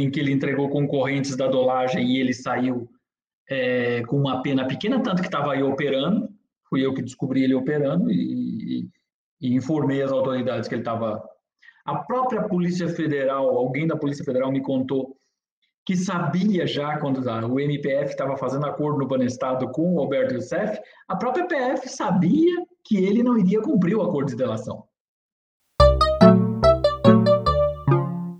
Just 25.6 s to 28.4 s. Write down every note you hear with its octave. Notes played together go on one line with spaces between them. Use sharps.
C2 D5
D#5
A#2 F#3 A3 E5
C2 E5
D5
A#2 F#3 A3 C#5
D5
D2 D5
C#3 F3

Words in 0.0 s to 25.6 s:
em que ele entregou concorrentes da dolagem e ele saiu é, com uma pena pequena, tanto que estava aí operando, fui eu que descobri ele operando e, e, informei as autoridades que ele estava... A própria Polícia Federal, alguém da Polícia Federal me contou que sabia já quando o MPF estava fazendo acordo no Banestado com o Alberto Youssef, a própria PF sabia que ele não iria cumprir o acordo de delação.